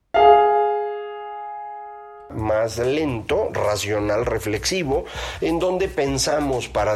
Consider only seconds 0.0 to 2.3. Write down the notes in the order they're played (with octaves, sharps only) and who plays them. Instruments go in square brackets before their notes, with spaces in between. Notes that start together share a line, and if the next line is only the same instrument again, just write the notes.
[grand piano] G#4 F5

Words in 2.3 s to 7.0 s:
más lento, racional, reflexivo, en donde pensamos para